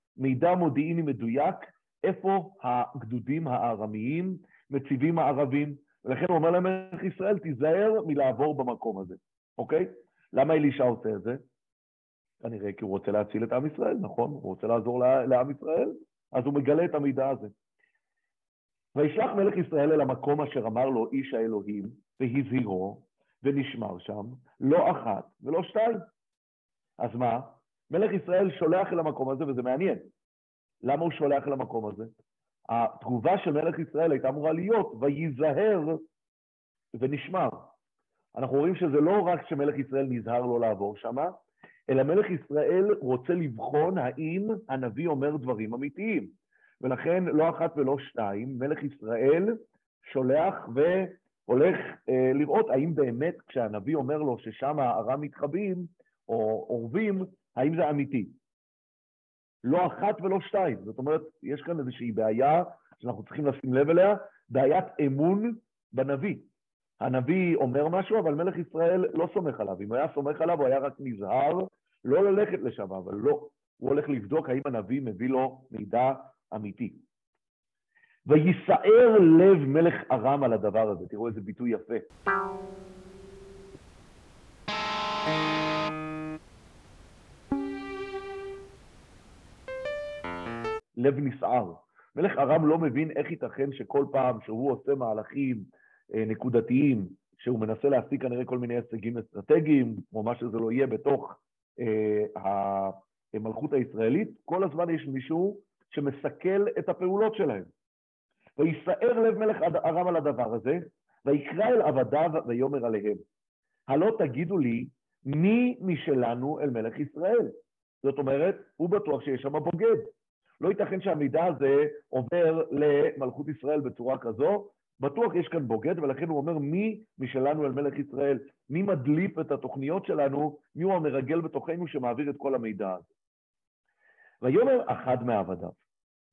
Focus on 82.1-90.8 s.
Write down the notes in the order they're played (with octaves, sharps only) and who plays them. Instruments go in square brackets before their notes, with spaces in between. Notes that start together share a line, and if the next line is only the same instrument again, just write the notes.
[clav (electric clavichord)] F#3 G3 G4
[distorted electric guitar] G#3 A4
[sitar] D#3
[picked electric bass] C#4 [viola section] G4
[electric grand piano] C5
D5
F2
A#2
A4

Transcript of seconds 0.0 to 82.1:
מידע מודיעיני מדויק איפה הגדודים הארמיים מציבים הערבים, ולכן הוא אומר למלך ישראל, תיזהר מלעבור במקום הזה, אוקיי? למה אלישע עושה את זה? כנראה כי הוא רוצה להציל את עם ישראל, נכון? הוא רוצה לעזור לעם ישראל, אז הוא מגלה את המידע הזה. וישלח מלך ישראל אל המקום אשר אמר לו איש האלוהים, והזהירו, ונשמר שם, לא אחת ולא שתיים. אז מה? מלך ישראל שולח אל המקום הזה, וזה מעניין. למה הוא שולח למקום הזה? התגובה של מלך ישראל הייתה אמורה להיות, וייזהר ונשמר. אנחנו רואים שזה לא רק שמלך ישראל נזהר לא לעבור שמה, אלא מלך ישראל רוצה לבחון האם הנביא אומר דברים אמיתיים. ולכן לא אחת ולא שתיים, מלך ישראל שולח והולך אה, לראות האם באמת כשהנביא אומר לו ששם הארם מתחבאים או אורבים, האם זה אמיתי. לא אחת ולא שתיים. זאת אומרת, יש כאן איזושהי בעיה שאנחנו צריכים לשים לב אליה, בעיית אמון בנביא. הנביא אומר משהו, אבל מלך ישראל לא סומך עליו. אם הוא היה סומך עליו, הוא היה רק נזהר לא ללכת לשם, אבל לא. הוא הולך לבדוק האם הנביא מביא לו מידע אמיתי. ויסער לב מלך ארם על הדבר הזה, תראו איזה ביטוי יפה,